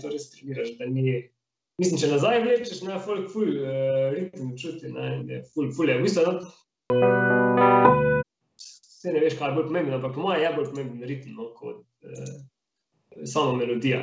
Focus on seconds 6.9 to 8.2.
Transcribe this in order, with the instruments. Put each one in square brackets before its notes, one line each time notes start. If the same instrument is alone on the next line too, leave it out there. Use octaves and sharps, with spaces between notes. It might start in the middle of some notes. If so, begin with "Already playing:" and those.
Already playing: [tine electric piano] B2 [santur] B4
[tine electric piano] G3 B3
B2
G3 B3
[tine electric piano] D2 [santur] B4